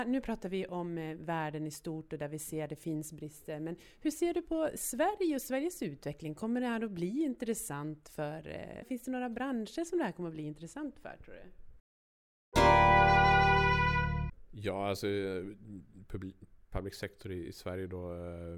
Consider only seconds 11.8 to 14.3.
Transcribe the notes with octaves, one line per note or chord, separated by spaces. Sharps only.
D1 A#3 F4 G4 B4 D5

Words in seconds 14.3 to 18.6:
Ja, alltså public sector i, i, Sverige då, eh,